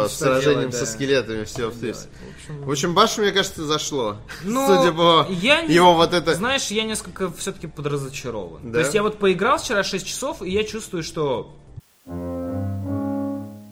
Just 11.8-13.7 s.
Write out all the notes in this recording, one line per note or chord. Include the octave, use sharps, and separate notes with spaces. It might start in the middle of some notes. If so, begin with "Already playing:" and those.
F2 C4
G2
G#2 C#4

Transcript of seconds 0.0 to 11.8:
по сражениям со скелетами. Все, в, общем... в общем, Башу, мне кажется, зашло. Но Судя по я не... его вот это... Знаешь, я несколько все-таки подразочарован. Да? То есть я вот поиграл вчера 6 часов, и я чувствую, что